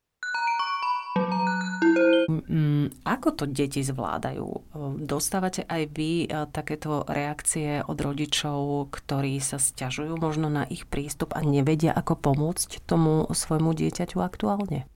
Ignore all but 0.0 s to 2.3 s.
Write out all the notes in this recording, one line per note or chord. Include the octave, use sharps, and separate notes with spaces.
F#6
A#5
D7
C#6
B5
F#3
A#5
F#6
F#6
E4
C5
G7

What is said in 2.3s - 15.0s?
Mm, ako to deti zvládajú? E, dostávate aj vy e, takéto reakcie od rodičov, ktorí sa stiažujú možno na ich prístup a nevedia, ako pomôcť tomu svojmu dieťaťu aktuálne?